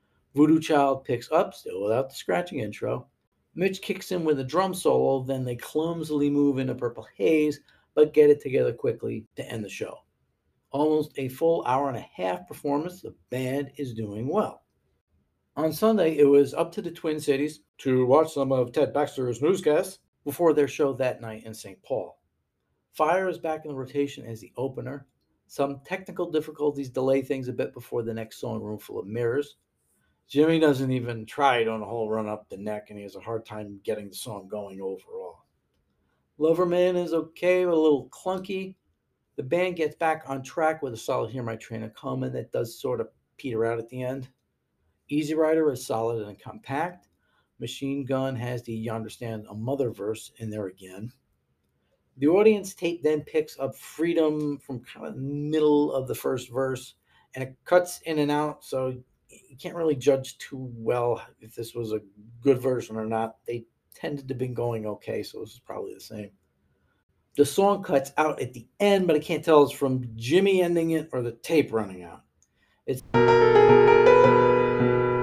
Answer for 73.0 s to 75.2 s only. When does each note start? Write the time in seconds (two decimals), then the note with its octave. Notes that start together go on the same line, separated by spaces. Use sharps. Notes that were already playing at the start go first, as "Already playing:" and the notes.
73.14 B2 A#4
73.28 A#4
73.41 A4
73.55 G#4
73.69 B2 A#4
73.87 A#4
74.06 B4
74.24 B2 B4
74.80 B2